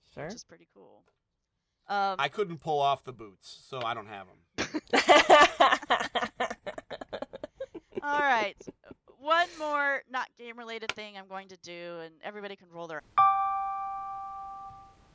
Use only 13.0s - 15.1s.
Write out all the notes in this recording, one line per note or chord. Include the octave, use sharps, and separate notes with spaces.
G5 D6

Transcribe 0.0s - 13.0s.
sure. which is pretty cool. Um, I couldn't pull off the boots, so I don't have them. all right, one more not game related thing I'm going to do, and everybody can roll their